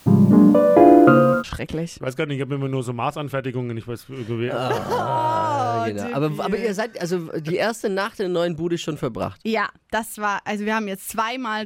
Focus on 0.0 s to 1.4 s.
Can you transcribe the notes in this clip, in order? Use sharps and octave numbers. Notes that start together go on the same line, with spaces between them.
A2 C#3 F3 G3 G#3
F#3 G#3 A#3 D4
B4 D5
D4 E4 F4 G#4 B4 F5
C#3 A#3 C5 D#6 F6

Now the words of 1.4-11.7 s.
schrecklich. Ich weiß gar nicht, ich habe immer nur so Maßanfertigungen. Ich weiß irgendwie. Ah, genau. Tippi. aber, aber ihr seid, also die erste Nacht in der neuen Bude schon verbracht. Ja, das war, also wir haben jetzt zweimal